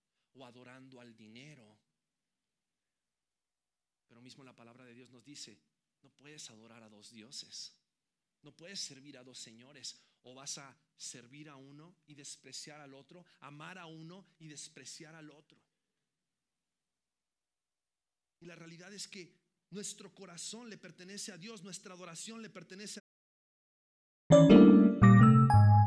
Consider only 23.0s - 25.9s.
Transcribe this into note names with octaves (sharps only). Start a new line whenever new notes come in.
D#3 E3 C#4 D5
G3 A3 A#3 C#4 D4 E4
A#2 G3 D6 A#6
C3 A3 E6
G#2 G#5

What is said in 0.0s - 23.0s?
o adorando al dinero. Pero mismo la palabra de Dios nos dice, No puedes adorar a dos dioses. No puedes servir a dos señores. O vas a servir a uno y despreciar al otro, amar a uno y despreciar al otro. Y la realidad es que nuestro corazón le pertenece a Dios, nuestra adoración le pertenece